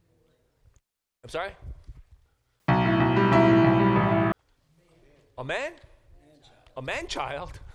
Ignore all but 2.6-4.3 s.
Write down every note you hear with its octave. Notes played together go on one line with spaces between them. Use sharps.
B1
A2
B1
G3
B1 E4
A2
B1
G3
A1
A2